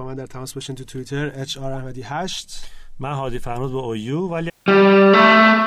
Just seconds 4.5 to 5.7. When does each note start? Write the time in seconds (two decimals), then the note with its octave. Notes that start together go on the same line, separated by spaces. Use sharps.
4.68 G3
5.13 A3